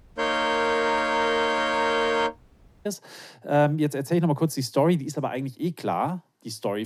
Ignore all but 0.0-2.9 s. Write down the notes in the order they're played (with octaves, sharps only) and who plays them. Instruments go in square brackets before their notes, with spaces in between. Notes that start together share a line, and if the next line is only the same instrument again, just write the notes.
[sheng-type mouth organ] A#3 D#4 A#4 C#5 C6 G6